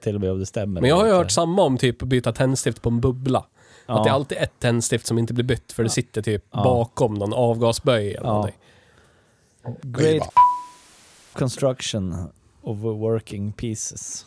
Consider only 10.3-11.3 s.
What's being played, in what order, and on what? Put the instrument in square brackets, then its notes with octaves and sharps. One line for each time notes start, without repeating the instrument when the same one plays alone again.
[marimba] B5